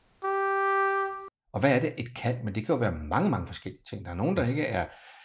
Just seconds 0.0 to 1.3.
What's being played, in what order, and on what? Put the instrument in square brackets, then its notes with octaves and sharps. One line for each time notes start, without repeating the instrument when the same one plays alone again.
[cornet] G4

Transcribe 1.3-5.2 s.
Og hvad er det et kald? Men det kan jo være mange, mange forskellige ting. Der er nogen, der ikke er,